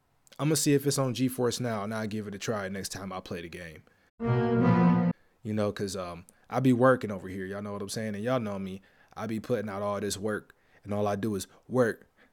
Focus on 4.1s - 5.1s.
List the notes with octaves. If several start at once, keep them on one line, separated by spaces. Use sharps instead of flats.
B2 A#3
A#2 F3 B3